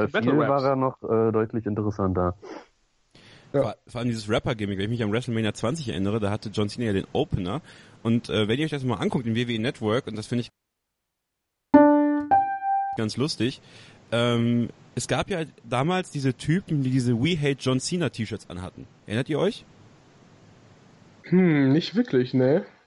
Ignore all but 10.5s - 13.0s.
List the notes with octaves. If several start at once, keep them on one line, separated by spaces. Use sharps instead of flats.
D4
G5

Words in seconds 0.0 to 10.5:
Als Battle war er noch äh, deutlich interessanter. Ja. Vor, vor allem dieses Rapper-Gimmick, wenn ich mich an WrestleMania 20 erinnere, da hatte John Cena ja den Opener. Und äh, wenn ihr euch das mal anguckt im WWE Network, und das finde ich